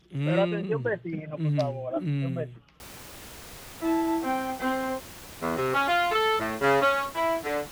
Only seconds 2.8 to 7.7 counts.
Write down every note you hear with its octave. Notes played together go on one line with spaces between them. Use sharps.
E4 A5
C4 G5
C4 C5
E2
C3
C#4
F4
A4
A2
C#3
C#4
E4
D3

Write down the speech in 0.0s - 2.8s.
Pero Mm. atención vecino, por Mm. favor, atención Mm. vecino.